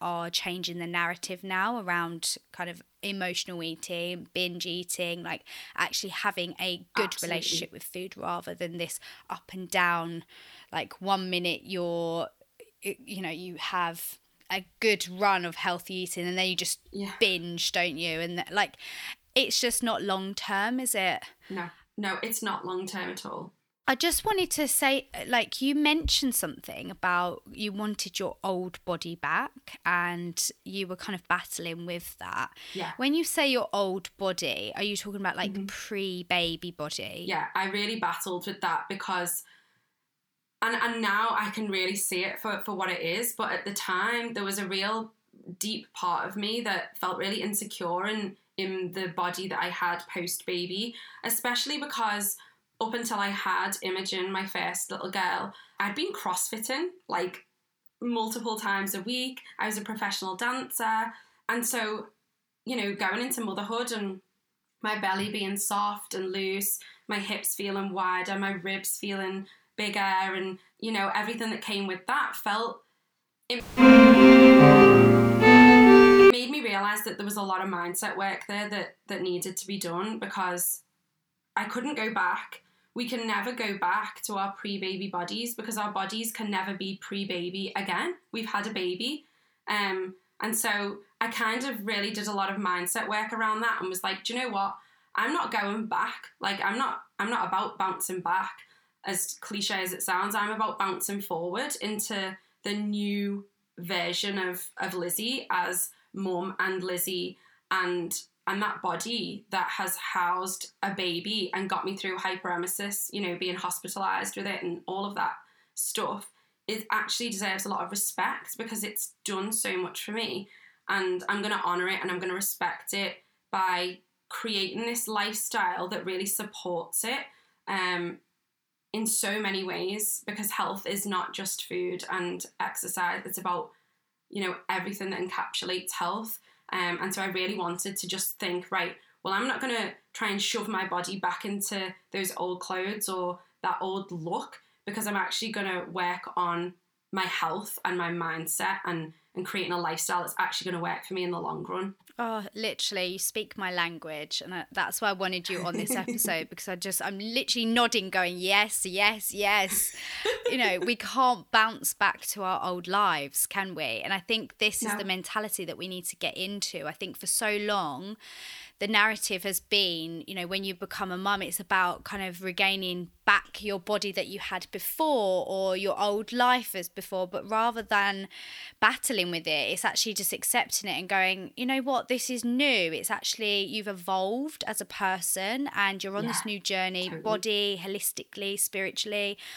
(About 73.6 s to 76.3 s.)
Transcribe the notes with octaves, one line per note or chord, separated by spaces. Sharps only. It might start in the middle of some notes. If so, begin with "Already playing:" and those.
A3 A#3 C4
A#3 C4 G4
D3 G#3 G4
A#2
B3 A4
G4